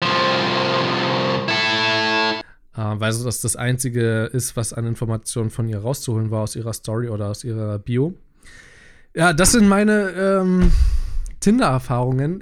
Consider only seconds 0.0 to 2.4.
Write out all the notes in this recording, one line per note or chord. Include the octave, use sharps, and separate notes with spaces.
C2 F3
E4 A4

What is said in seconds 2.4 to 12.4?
Äh, weil so das das Einzige ist, was an Informationen von ihr rauszuholen war aus ihrer Story oder aus ihrer Bio. Ja, das sind meine ähm, Tinder-Erfahrungen.